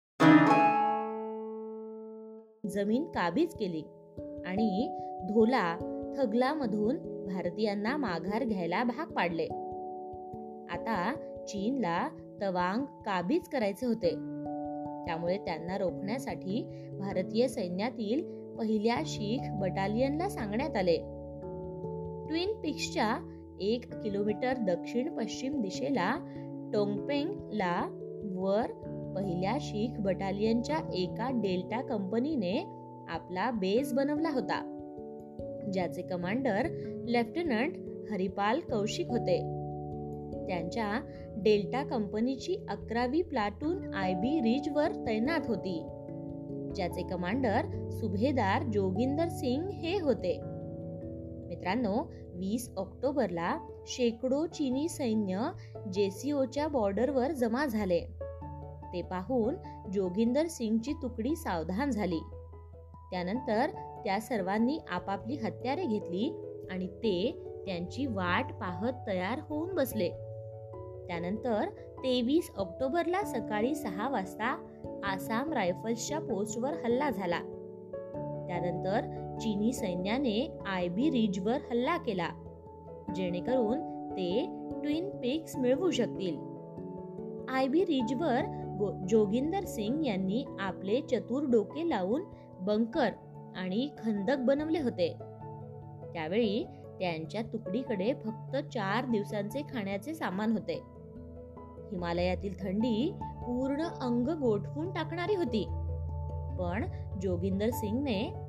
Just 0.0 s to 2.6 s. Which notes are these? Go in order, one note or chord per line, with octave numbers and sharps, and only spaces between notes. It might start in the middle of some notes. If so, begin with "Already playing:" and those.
C#3 E3 D4 D#4
A3 G#5